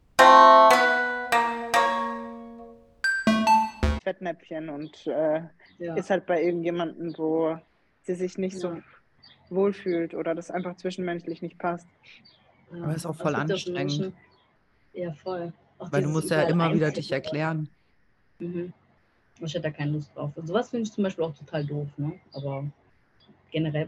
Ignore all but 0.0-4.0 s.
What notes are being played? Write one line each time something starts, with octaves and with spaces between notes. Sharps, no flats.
A3 C4 F4
B3 B4
A#3
A#3 C#5
G6
A3
A5
D2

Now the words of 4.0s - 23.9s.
Fettnäpfchen und äh, ja. ist halt bei irgendjemandem, wo sie sich nicht ja. so wohlfühlt oder das einfach zwischenmenschlich nicht passt. Ja. Aber ist auch voll anstrengend. ja, voll. Auch Weil du musst ja immer wieder dich erklären. Mhm. Ich hätte da keine Lust drauf. Und sowas finde ich zum Beispiel auch total doof, ne? Aber generell